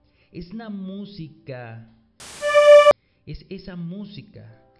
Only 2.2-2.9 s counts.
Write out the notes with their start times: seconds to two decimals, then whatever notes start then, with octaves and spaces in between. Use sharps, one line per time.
2.40 D5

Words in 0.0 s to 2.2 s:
Es la música,